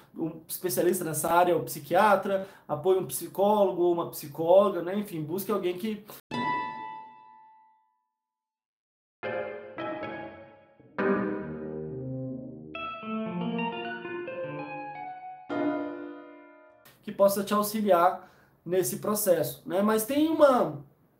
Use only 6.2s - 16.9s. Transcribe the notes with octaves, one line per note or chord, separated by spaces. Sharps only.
A5 B5
F4 G#4 C5 D5
E4 D#5 G#5
C#5 G#5
G3 G#3 B3 D#4 G4 B4
D#2
C3
D#2
E5
A3
F3
A#3
A#5
F4
F#6
F4
C5
D3
G#5
F#5
D4 F4 B4 D#5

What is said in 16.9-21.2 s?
que possa te auxiliar nesse processo. Né? Mas tem uma,